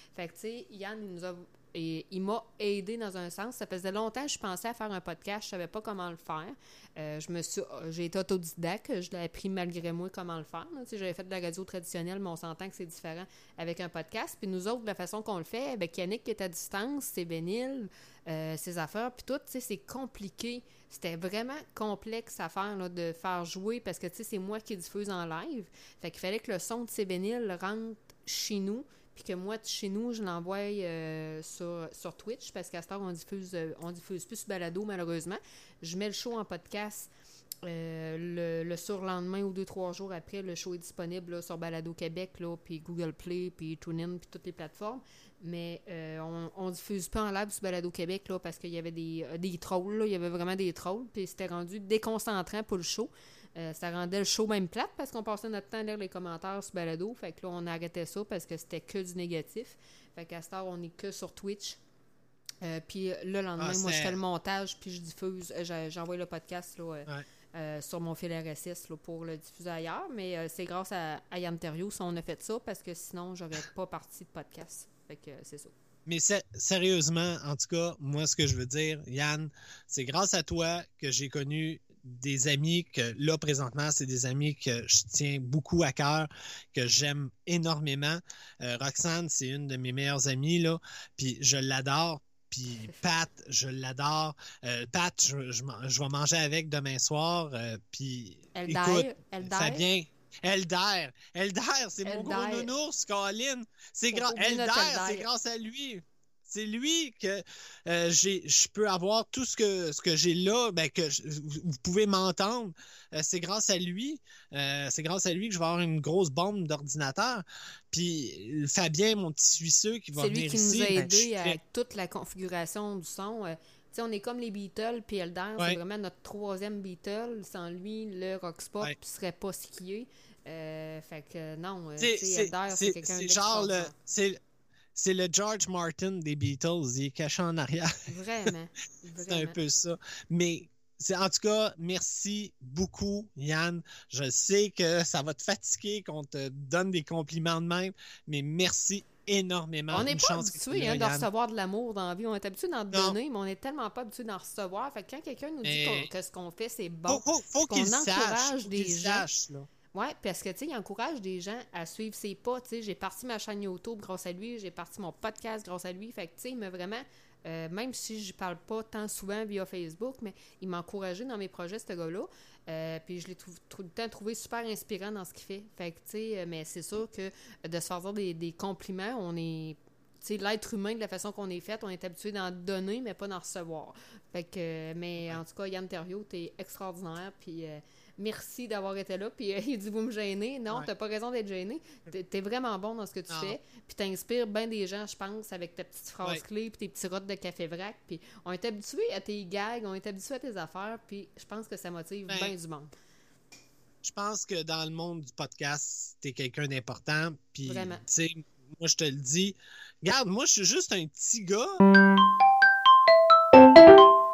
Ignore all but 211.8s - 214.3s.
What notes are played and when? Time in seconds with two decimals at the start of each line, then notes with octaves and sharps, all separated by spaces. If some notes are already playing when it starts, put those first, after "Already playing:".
Already playing: G3
211.95 G6
212.18 C6
212.40 G5
212.62 G6
212.86 C6
213.08 E5
213.30 E6
213.53 C4 A5
213.76 E4 E5
213.87 G4
213.98 C6